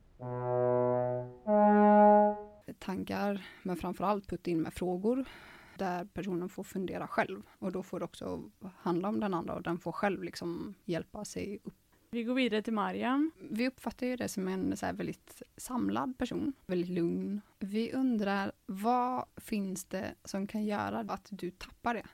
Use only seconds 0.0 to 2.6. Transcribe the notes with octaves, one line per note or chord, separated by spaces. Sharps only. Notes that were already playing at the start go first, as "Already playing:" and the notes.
B2
G#3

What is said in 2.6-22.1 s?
tankar, men framförallt putta in med frågor där personen får fundera själv. Och då får det också handla om den andra och den får själv liksom hjälpa sig upp vi går vidare till Mariam. Vi uppfattar ju det som en så väldigt samlad person, väldigt lugn. Vi undrar, vad finns det som kan göra att du tappar det?